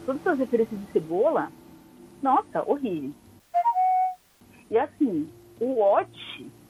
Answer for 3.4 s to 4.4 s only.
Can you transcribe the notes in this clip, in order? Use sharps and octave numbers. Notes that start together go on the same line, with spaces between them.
F5
A#5
F#5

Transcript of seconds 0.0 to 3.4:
Todas as referências de cebola, nossa, horrível.